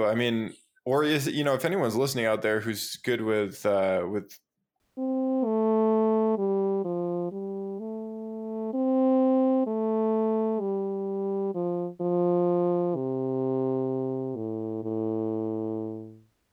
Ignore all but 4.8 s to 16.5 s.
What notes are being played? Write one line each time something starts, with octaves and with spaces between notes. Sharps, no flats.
C4
A3
G3
F3
G3
A3
C4
A3
G3
F3
F3
C3
A2
A2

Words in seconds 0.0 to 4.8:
I mean, or is it, you know, if anyone's listening out there who's good with uh, with